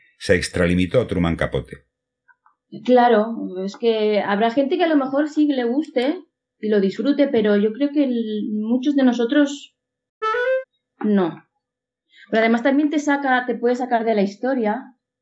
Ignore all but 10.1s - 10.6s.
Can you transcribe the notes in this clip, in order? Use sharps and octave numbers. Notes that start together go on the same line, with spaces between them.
A4
B4
C5